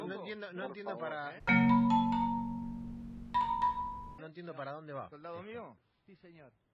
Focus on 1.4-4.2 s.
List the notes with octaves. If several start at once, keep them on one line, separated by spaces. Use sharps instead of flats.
C#3 F#3 A#3 A#5
B5
A5
A#5
B5
A#5
B5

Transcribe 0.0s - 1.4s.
no entiendo, no entiendo favor, para, ¿eh?